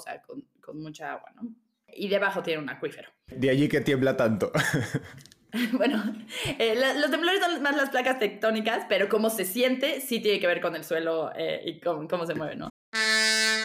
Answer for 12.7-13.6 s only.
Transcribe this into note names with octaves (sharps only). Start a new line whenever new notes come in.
A3